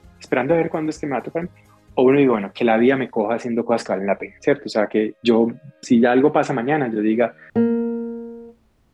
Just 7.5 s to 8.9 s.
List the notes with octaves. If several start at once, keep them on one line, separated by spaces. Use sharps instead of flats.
A#3